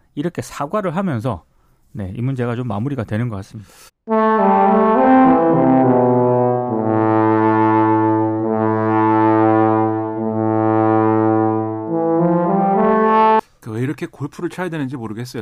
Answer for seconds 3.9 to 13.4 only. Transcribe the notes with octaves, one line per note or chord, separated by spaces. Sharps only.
A3
G3
A3
C4
E3
C3
B2
A2
A2
A2
E3
F3
G3
A3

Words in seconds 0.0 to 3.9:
이렇게 사과를 하면서 네, 이 문제가 좀 마무리가 되는 것 같습니다.